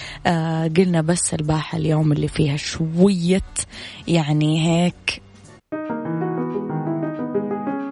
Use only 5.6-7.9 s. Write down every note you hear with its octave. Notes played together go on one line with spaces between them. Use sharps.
D#4
A#3
E3
F#4
B3
G#3
D#3
E4
D#4
B3
G#3
G#4
C#4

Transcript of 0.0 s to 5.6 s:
آه قلنا بس الباحة اليوم اللي فيها شوية يعني هيك